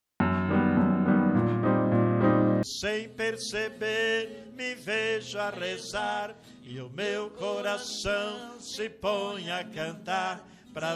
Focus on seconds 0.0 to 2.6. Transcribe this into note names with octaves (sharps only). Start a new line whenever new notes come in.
F#2
D#3 G3 B3
F#2
D#3 G3 B3
A#2
G3 C4 D#4
A#2
G3 C4 D#4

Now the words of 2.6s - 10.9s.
sem perceber me vejo a rezar, e o meu coração se põe a cantar para